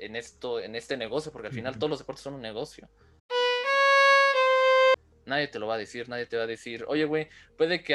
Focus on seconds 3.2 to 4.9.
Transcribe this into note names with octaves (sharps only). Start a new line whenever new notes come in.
B4
C#5
C5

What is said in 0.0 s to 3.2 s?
esto, en este negocio, porque al final todos los deportes son un negocio.